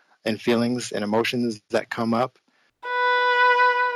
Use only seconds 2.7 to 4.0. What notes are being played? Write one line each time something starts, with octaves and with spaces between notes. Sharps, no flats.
B4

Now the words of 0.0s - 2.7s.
and feelings and emotions that come up.